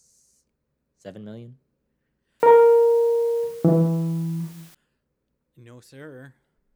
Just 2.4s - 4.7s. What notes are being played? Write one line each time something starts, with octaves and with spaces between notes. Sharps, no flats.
A#4
E3